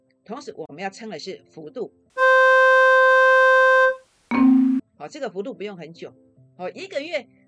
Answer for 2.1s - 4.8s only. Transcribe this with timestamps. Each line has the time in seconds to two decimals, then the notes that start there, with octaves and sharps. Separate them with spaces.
2.17 C5
4.31 A#3 C4